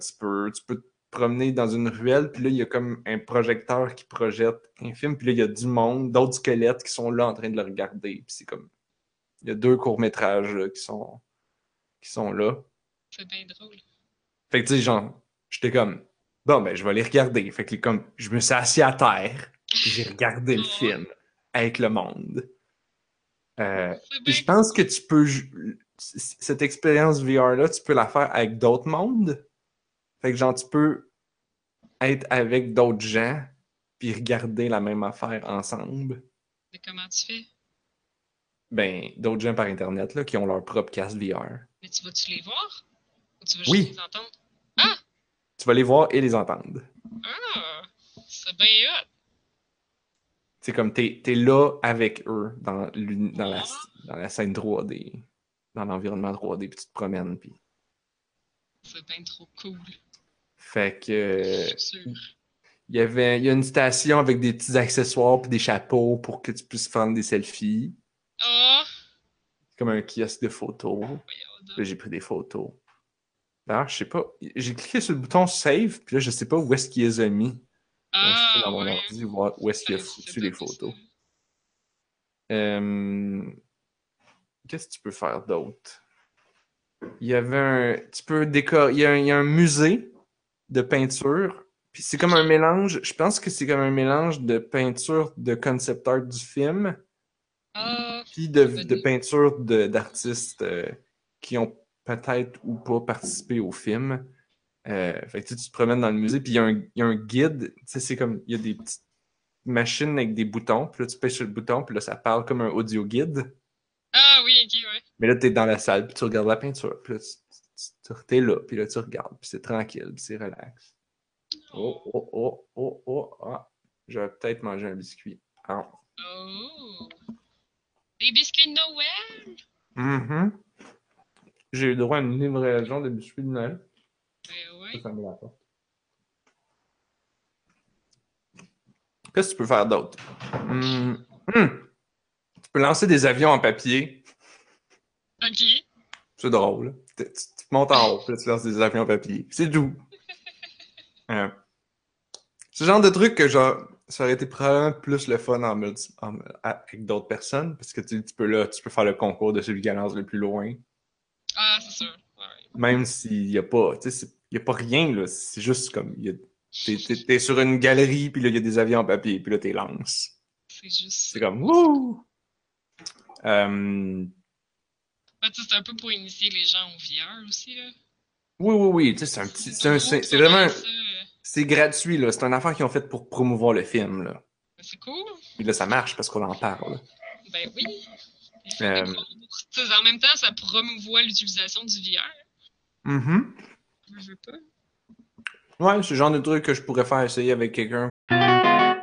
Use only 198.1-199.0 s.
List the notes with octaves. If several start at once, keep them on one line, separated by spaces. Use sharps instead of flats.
B2 F4
G4
F#4
G#3 B3 F4
F#4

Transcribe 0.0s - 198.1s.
petit peu. Tu peux te promener dans une ruelle, puis là, il y a comme un projecteur qui projette un film, puis là, il y a du monde, d'autres squelettes qui sont là en train de le regarder. Puis c'est comme. Il y a deux courts-métrages qui sont qui sont là. C'est bien drôle. Fait que tu sais, genre, j'étais comme Bon ben je vais les regarder. Fait que comme je me suis assis à terre, puis j'ai regardé le film avec le monde. Euh, puis bien je pense que tu peux. Cette expérience VR-là, tu peux la faire avec d'autres mondes. Fait que, genre, tu peux être avec d'autres gens, puis regarder la même affaire ensemble. Mais comment tu fais? Ben, d'autres gens par Internet, là, qui ont leur propre casque VR. Mais tu vas-tu les voir? Tu vas Oui. juste les entendre? Tu vas les voir et les entendre. Ah! C'est bien hot! C'est comme, t'es es là avec eux dans, la, dans la scène 3D, dans l'environnement 3D, puis tu te promènes, puis... C'est bien trop cool. Fait que... Je suis sûre. Il y avait il y a une station avec des petits accessoires puis des chapeaux pour que tu puisses prendre des selfies. Ah! Comme un kiosque de photos. donc. j'ai pris des photos. D'ailleurs, je sais pas. J'ai cliqué sur le bouton save, puis là, je sais pas où est-ce qu'il les a mis. Donc, je peux Ah! dans mon ouais. ordi voir où est-ce qu'il a foutu les photos. Euh, Qu'est-ce que tu peux faire d'autre? Il y avait un. Tu peux décorer. Il y a un, il y a un musée de peinture. Puis c'est comme un mélange. Je pense que c'est comme un mélange de peinture de concept art du film, Ah! puis de, de peinture de- d'artistes euh, qui ont peut-être ou pas participé au film. Euh, fait que tu, te promènes dans le musée, puis il y, a un- il y a un guide. Tu sais, c'est comme. Il y a des petites machines avec des boutons, puis là, tu pèses sur le bouton, puis là, ça parle comme un audio guide. Ah oui, ok, ouais. Mais là, t'es dans la salle, puis tu regardes la peinture. Puis là, tu, t'es là, puis là, tu regardes, puis c'est tranquille, puis c'est relax. Oh, oh, oh, oh, oh, ah. J'aurais peut-être mangé un biscuit. Ah. Oh! Des biscuits de Noël! Mhm. J'ai eu droit à une livraison de biscuits de Noël. Ben ouais. fermer la porte. Qu'est-ce que tu peux faire d'autre? Hum, hum. Tu peux lancer des avions en papier. Ok. C'est drôle. Tu, tu- tu montes en haut, puis tu lances des avions en papier. C'est doux. C'est le genre de truc que genre, ça aurait été probablement plus le fun en- avec d'autres personnes, parce que tu, tu peux là, tu peux faire le concours de celui qui lance le plus loin. Ah, c'est sûr. Ouais. Même s'il n'y a pas, tu sais, il a pas rien, là. C'est juste comme, t'es, t'es sur une galerie, puis là, il y a des avions en papier, puis là, t'es lance. C'est juste. C'est comme, wouh! Euh, Ouais, sais, c'est un peu pour initier les gens au VR aussi, là. oui, oui, oui, tu sais, c'est un petit, c'est, vraiment, c'est gratuit, là. C'est une affaire qu'ils ont faite pour promouvoir le film, là. C'est cool. Puis là, ça marche parce qu'on en parle. Ben oui. Euh, En même temps, ça promouvoit l'utilisation du VR. Mhm. Je veux pas. Ouais, c'est le genre de truc que je pourrais faire essayer avec quelqu'un